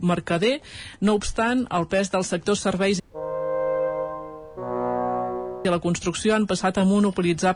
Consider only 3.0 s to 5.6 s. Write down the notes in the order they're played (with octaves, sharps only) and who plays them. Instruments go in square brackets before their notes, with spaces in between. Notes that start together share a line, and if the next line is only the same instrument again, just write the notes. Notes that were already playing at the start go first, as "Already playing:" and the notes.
[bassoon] D#3 [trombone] C5
[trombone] B2 [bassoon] F#3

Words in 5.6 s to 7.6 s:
i la construcció han passat a monopolitzar